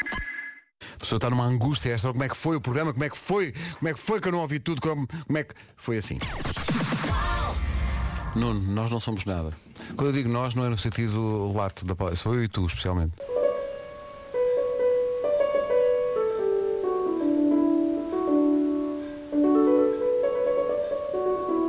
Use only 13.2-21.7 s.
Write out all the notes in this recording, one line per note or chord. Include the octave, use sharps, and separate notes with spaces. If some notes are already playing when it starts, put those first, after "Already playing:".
Already playing: C#5
B4
D5
C#5
B4
C#5
B4
D5
C#5
C#5
B4
A4
A4
G4
A4
F#4
E4
D4
D4
E4
E4
F#4
D4
D4
F#4
A4
B4
A4
B4
C#5
B4
C#5
C#5
D5
C#5
F#4
F#4
F#4
E4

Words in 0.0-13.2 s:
A pessoa está numa angústia esta. Como é que foi o programa? Como é que foi? Como é que foi que eu não ouvi tudo? Como, como é que. Foi assim. Nuno, nós não somos nada. Quando eu digo nós, não é no sentido lato da palavra. Sou eu e tu, especialmente.